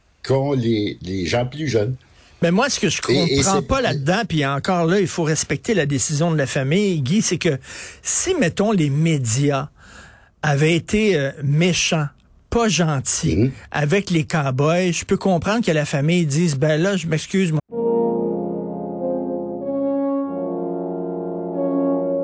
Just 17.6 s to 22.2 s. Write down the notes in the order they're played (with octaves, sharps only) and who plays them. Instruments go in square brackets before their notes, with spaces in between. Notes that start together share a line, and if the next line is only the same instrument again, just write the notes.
[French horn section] F2 C#3 F3 G#3 A#3 A#4
C4 C5
C#4 C#5
F#2 F3 G#3
C#4 C#5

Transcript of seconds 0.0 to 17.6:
qu'ont les, les gens plus jeunes. Mais moi, ce que je comprends pas là-dedans, puis encore là, il faut respecter la décision de la famille, Guy, c'est que si, mettons, les médias avaient été euh, méchants pas gentil mhm. avec les cowboys, je peux comprendre que la famille dise, ben là, je m'excuse, mais